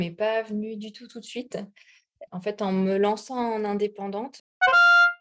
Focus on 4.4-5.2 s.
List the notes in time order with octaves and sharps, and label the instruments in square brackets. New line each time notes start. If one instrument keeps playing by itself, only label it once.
[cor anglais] F#5
C5
F5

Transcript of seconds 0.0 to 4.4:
m'est pas venue du tout tout de suite en fait, en me lançant en indépendante,